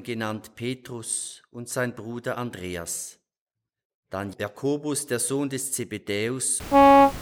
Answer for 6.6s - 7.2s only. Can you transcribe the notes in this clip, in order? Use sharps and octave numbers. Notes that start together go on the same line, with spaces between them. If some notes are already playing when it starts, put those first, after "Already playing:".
C#4